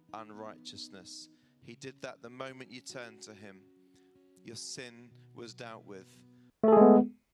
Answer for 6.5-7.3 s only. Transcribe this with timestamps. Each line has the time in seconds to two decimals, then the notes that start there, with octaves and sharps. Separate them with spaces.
6.64 A3
6.68 A4
6.72 G#4
6.77 G#3
6.81 B3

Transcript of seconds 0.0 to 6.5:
unrighteousness. He did that the moment you turned to Him. Your sin was dealt with.